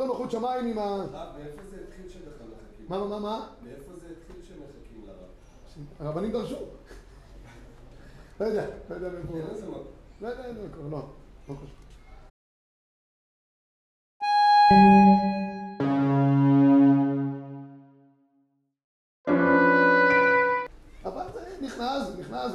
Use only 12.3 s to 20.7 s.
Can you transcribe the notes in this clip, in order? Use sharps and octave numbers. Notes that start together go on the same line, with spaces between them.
G#5
G3
C#3
F3 C#4 D4 B4
D7